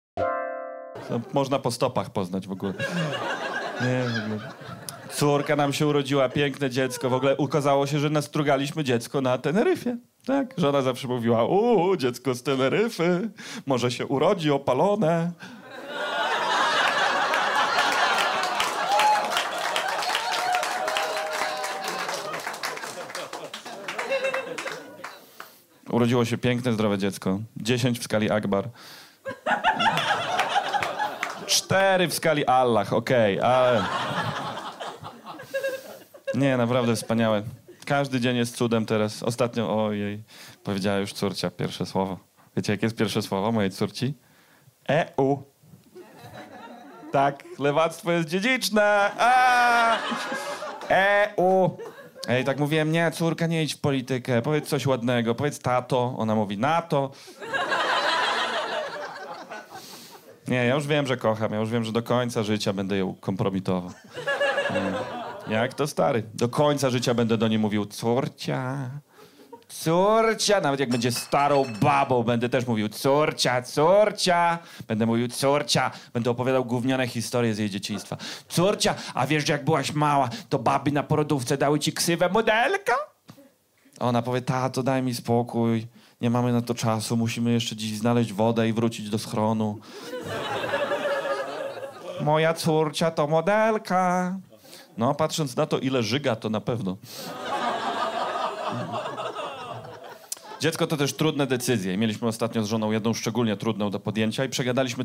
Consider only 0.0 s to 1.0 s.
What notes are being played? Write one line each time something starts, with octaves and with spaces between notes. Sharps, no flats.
C5 D5 E5 F5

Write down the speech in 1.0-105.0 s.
Można po stopach poznać w ogóle. Nie, w ogóle. Córka nam się urodziła, piękne dziecko. W ogóle ukazało się, że nastrugaliśmy dziecko na Teneryfie. Tak, żona zawsze mówiła, uuu, dziecko z Teneryfy, może się urodzi opalone. Urodziło się piękne, zdrowe dziecko. 10 w skali Akbar. 4 w skali Allah, okej, ale... Nie, naprawdę wspaniałe. Każdy dzień jest cudem teraz. Ostatnio, ojej, powiedziała już córcia pierwsze słowo. Wiecie, jakie jest pierwsze słowo mojej córci? EU. Tak, lewactwo jest dziedziczne. EU. Ej, tak mówiłem, nie, córka, nie idź w politykę, powiedz coś ładnego, powiedz tato. Ona mówi NATO. Nie, ja już wiem, że kocham, ja już wiem, że do końca życia będę ją kompromitował. Nie. Jak to stary? Do końca życia będę do niej mówił córcia, córcia. Nawet jak będzie starą babą, będę też mówił córcia, córcia. Będę mówił córcia. Będę opowiadał gówniane historie z jej dzieciństwa. Córcia, a wiesz, że jak byłaś mała, to baby na porodówce dały ci ksywę modelka? Ona powie, tato, daj mi spokój. Nie mamy na to czasu. Musimy jeszcze dziś znaleźć wodę i wrócić do schronu. Moja córcia to modelka. No, patrząc na to, ile żyga, to na pewno. Dziecko to też trudne decyzje. Mieliśmy ostatnio z żoną jedną szczególnie trudną do podjęcia i przegadaliśmy